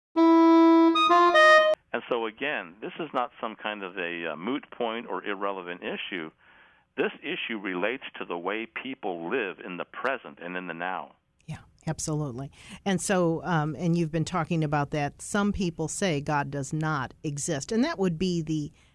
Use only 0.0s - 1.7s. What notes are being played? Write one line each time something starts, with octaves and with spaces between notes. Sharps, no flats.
E4
D#6
F4
D#5